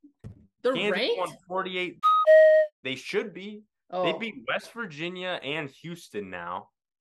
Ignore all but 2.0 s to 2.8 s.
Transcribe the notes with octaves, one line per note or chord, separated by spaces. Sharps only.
D#6
D#5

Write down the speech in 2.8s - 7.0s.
They should be. oh, They beat West Virginia and Houston now.